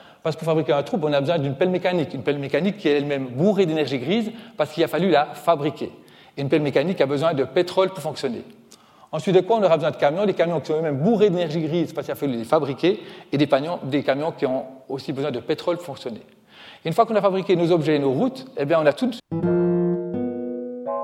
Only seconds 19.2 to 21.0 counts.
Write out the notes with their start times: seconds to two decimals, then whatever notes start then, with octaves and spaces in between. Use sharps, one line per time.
19.32 E3
19.42 F3 F4 A#4 D#5
20.14 B3
20.86 C#5 E5 G#5 C6